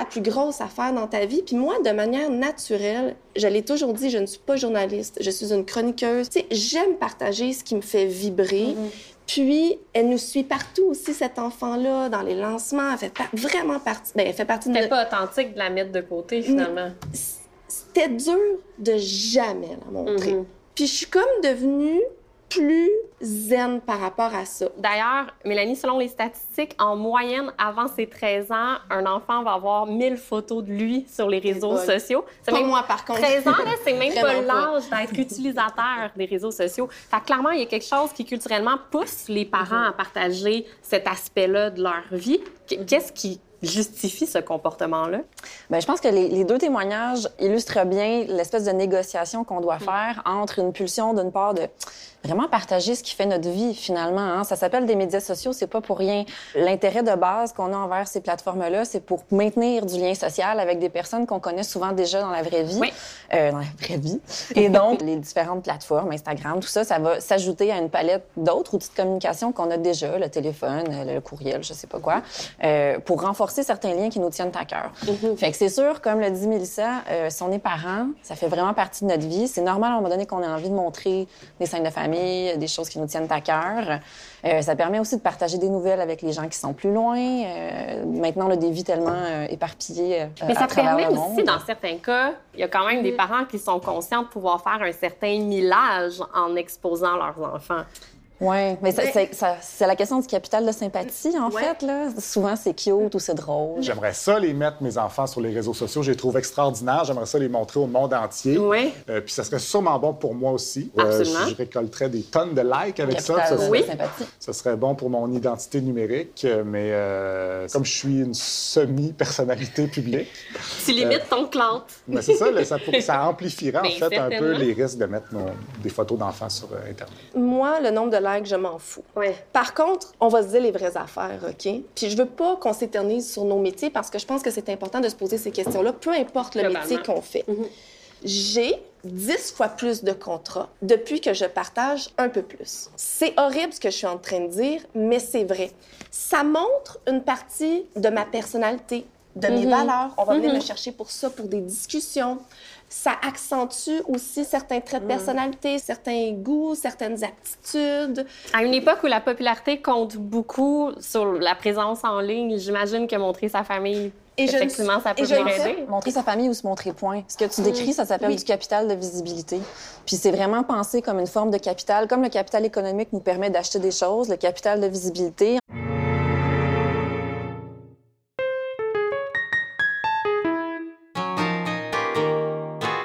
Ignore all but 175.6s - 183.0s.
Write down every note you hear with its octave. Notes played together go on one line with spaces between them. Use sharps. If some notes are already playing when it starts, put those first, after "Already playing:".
F2 A#2 C#3 A4
C5
A4
G#4
C#5
A#6
A#6
G#6
A5
G#4
E4
F#3 C#4
F3 D#4 A#4 F5 A5
A#2 D#4 D#5 G#5
A#3 C#4 F4 G4 B4
D#3 A#3 A#5
B3 C4 F4 F#4 G#4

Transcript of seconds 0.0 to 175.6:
plus grosse affaire dans ta vie. Puis moi, de manière naturelle, je l'ai toujours dit, je ne suis pas journaliste, je suis une chroniqueuse. Tu sais, j'aime partager ce qui me fait vibrer. Puis, elle nous suit partout aussi, cet enfant-là, dans les lancements. Elle fait vraiment partie... Ben, elle fait partie de C'était pas authentique de la mettre de côté, finalement. c'était dur de jamais la montrer. Mhm. Puis je suis comme devenue plus zen par rapport à ça. D'ailleurs, Mélanie, selon les statistiques, en moyenne, avant ses 13 ans, un enfant va avoir 1000 photos de lui sur les réseaux sociaux. C'est Pas moi, par contre. 13 ans, là, c'est même pas l'âge d'être utilisateur des réseaux sociaux. Fait clairement, il y a quelque chose qui culturellement pousse les parents à partager cet aspect-là de leur vie. Qu'est-ce qui justifie ce comportement-là? Ben, je pense que les, les deux témoignages illustrent bien l'espèce de négociation qu'on doit faire entre une pulsion d'une part de vraiment partager ce qui fait notre vie finalement. Hein. Ça s'appelle des médias sociaux, c'est pas pour rien. L'intérêt de base qu'on a envers ces plateformes-là, c'est pour maintenir du lien social avec des personnes qu'on connaît souvent déjà dans la vraie vie, Oui. euh, dans la vraie vie. Et donc les différentes plateformes, Instagram, tout ça, ça va s'ajouter à une palette d'autres outils de communication qu'on a déjà, le téléphone, le courriel, je sais pas quoi, euh, pour renforcer certains liens qui nous tiennent à cœur. Fait que c'est sûr, comme le dit Mélissa, euh, si on est parent, ça fait vraiment partie de notre vie. C'est normal à un moment donné qu'on ait envie de montrer des scènes de famille, des choses qui nous tiennent à cœur. Euh, ça permet aussi de partager des nouvelles avec les gens qui sont plus loin. Euh, maintenant, on a des vies tellement euh, éparpillées euh, Mais à ça travers permet le aussi, monde. dans certains cas, il y a quand même des parents qui sont conscients de pouvoir faire un certain millage en exposant leurs enfants. Oui, mais ça- Mais- c'est ça- c'est la question du capital de sympathie, en Ouais. fait. Là. Souvent, c'est cute ou c'est drôle. J'aimerais ça les mettre, mes enfants, sur les réseaux sociaux. Je les trouve extraordinaires. J'aimerais ça les montrer au monde entier. Oui. Euh, puis ça serait sûrement bon pour moi aussi. Absolument. je, je récolterais des tonnes de likes avec ça. Capital Ça de serait, sympathie. ça serait bon pour mon identité numérique. euh, Mais euh, comme je suis une semi-personnalité publique, Tu limites ton clout. mais c'est ça, là, ça, pour- ça amplifierait en Ben, fait un peu les risques de mettre des photos d'enfants sur euh, Internet. Moi, le nombre de likes, je m'en fous. Ouais. Par contre, on va se dire les vraies affaires, OK? Puis je veux pas qu'on s'éternise sur nos métiers parce que je pense que c'est important de se poser ces questions-là, peu importe le métier qu'on fait. J'ai 10 fois plus de contrats depuis que je partage un peu plus. C'est horrible ce que je suis en train de dire, mais c'est vrai. Ça montre une partie de ma personnalité, de mes valeurs. On va venir me chercher pour ça, pour des discussions. Ça accentue aussi certains traits de personnalité, certains goûts, certaines aptitudes. À une époque où la popularité compte beaucoup sur la présence en ligne, j'imagine que montrer sa famille, Et je effectivement, ça peut aider. Montrer sa famille ou se montrer point. Ce que tu décris, ça s'appelle Oui. du capital de visibilité. Puis c'est vraiment pensé comme une forme de capital. Comme le capital économique nous permet d'acheter des choses, le capital de visibilité,